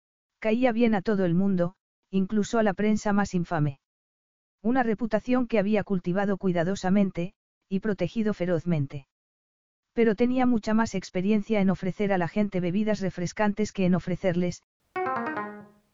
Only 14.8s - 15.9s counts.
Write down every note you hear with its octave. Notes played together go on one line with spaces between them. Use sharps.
F#4
C4
A#3
D#4
G#3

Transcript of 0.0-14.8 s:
Caía bien a todo el mundo, incluso a la prensa más infame. Una reputación que había cultivado cuidadosamente, y protegido ferozmente. Pero tenía mucha más experiencia en ofrecer a la gente bebidas refrescantes que en ofrecerles,